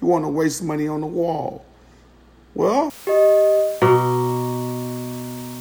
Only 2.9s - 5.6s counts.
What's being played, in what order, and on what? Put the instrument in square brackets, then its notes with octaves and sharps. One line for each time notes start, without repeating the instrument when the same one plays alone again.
[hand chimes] G4 D#5
[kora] B2 [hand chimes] A#5 C#6 D6